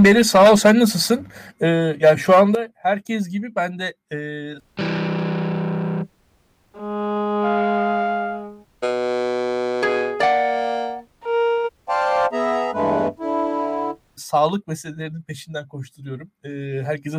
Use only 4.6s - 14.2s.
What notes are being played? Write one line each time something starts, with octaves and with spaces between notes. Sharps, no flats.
E3 G3
G#3
F5
B2
G#4
A#3 D5 F#5
A#4
C5 D5 F5 G5 A5
B3 G#4 E5 A#5
E2 G2 G#3 A3 B4
D3 E4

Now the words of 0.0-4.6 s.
Beri sağ ol sen nasılsın? Ee, yani şu anda herkes gibi ben de e,